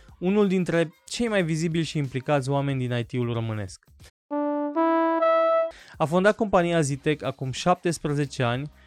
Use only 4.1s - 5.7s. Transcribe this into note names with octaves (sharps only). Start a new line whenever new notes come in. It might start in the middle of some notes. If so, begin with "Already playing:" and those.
D4
E4
E5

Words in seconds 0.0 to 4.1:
unul dintre cei mai vizibili și implicați oameni din IT-ul românesc.